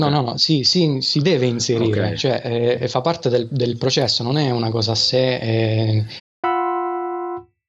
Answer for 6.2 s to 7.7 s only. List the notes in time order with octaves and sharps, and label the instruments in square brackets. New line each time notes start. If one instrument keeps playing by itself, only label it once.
[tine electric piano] F4 F#5 B5 C6 E6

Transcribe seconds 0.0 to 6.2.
no, no, no, sì, sì, si deve inserire, okay. cioè eh, fa parte del, del, processo, non è una cosa a sé eh,